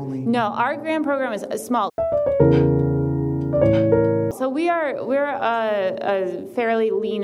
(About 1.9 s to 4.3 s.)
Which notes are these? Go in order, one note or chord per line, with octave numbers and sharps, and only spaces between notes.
E5
D5
C#5
E2 C#3 E3 A#4
D5
A2 E3 C#5
A#4